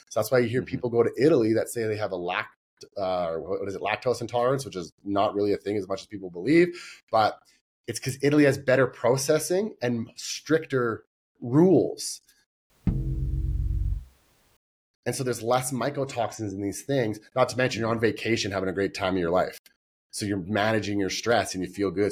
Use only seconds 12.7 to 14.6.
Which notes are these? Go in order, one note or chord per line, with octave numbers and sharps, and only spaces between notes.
F#1 C2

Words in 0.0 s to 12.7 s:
So that's why you hear Mhm. people go to Italy that say they have a lact, uh, what is it, lactose intolerance, which is not really a thing as much as people believe, but it's because Italy has better processing and stricter rules.